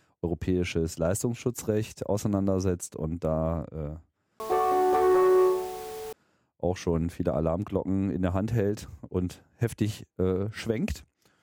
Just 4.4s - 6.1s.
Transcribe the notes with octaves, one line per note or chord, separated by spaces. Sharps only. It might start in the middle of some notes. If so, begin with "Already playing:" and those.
Already playing: A3
F#4 A4 D5
D4
F#4 A4 D5
F#3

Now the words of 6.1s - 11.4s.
auch schon viele Alarmglocken in der Hand hält und heftig äh, schwenkt.